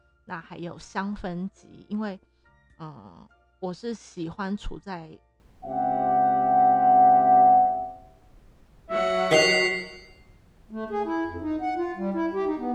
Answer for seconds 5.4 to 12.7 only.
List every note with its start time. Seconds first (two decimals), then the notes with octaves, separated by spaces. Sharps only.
5.65 C#2 C4 G4 E5 F#5
8.90 F#3 F#4 E5 F#5
9.31 D#3 D#4 G4 B6 C7 F7
10.71 A3
10.90 G#4
11.06 E4
11.26 F2
11.42 D#4
11.61 F#5
11.77 F4
11.96 G3
12.14 E4
12.34 G4
12.46 D#4
12.59 B3